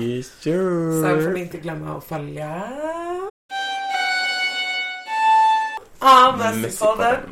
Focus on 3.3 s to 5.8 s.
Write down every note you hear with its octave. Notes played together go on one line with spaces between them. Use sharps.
G5
F#5
A5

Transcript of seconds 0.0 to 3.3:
Yes Sen får ni inte glömma att följa.